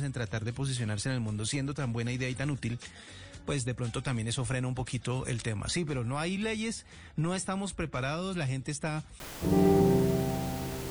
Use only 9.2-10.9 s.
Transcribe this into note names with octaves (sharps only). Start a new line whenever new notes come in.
F#1 E2 D3 F#3
G4
G4
E2 C3 F#3